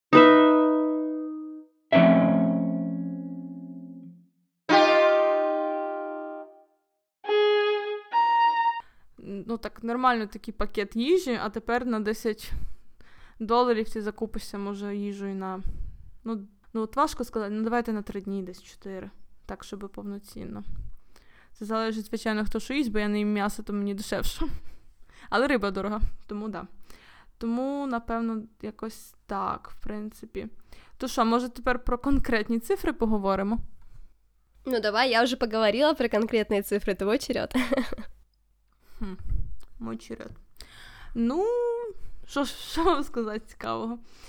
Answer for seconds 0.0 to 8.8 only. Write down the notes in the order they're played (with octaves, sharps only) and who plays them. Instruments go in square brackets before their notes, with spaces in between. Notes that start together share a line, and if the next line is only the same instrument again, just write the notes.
[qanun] D#4 B4 E5
[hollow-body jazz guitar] F3 A3 C4 C#4 E5
[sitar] D#4 F4 G4
[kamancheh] G#4
A#5